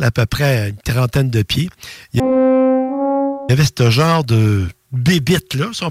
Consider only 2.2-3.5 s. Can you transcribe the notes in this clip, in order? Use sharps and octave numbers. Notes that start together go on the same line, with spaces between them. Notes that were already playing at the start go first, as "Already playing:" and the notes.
Already playing: C4
C#4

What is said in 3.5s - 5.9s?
y avait ce genre de bébite, là, si on